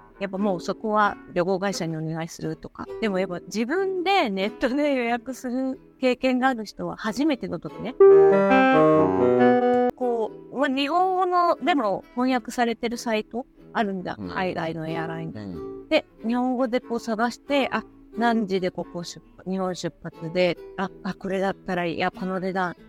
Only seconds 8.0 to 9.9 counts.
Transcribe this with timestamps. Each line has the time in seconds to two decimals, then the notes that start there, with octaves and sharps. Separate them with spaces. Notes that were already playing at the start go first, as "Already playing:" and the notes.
Already playing: G4
8.08 D#3
8.30 G3
8.51 C4
8.73 D#3
8.96 F#2
9.17 B2
9.38 B3
9.61 B3